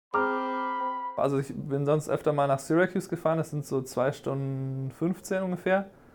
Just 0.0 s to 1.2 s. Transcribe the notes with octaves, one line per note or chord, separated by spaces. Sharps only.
C4 G#4 A#5 B5 D6 F6